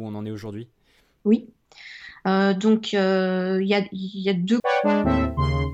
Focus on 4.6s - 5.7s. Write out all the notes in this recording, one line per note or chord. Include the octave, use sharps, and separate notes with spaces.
B4 C#5 D5 F#5 G5
G#3 D4
D#2 A2 C4 A4 E5
D#2 C#3 C6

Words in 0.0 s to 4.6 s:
on en est aujourd'hui? Oui. Euh, donc, euh, il y, a, deux